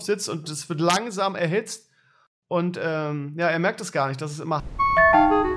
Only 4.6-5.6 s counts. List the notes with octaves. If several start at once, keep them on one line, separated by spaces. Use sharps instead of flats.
C#6
E5 A6
D#4 F5 G5 A5
G#4
F#4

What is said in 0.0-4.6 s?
sitzt und es wird langsam erhitzt. Und ähm, ja, er merkt es gar nicht, dass es immer